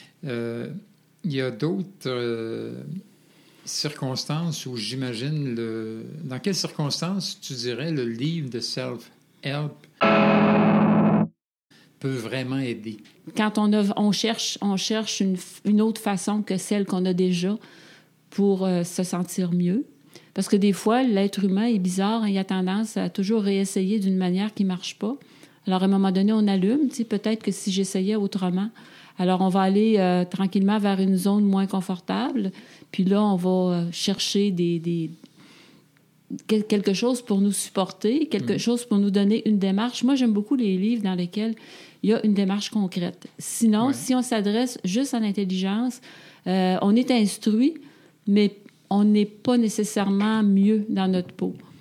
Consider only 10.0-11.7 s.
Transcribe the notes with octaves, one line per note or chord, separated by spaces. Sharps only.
E2 A2 G#3 G#4 C#5 E5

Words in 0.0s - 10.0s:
euh, il y a d'autres euh, circonstances où j'imagine le... Dans quelles circonstances, tu dirais, le livre de self-help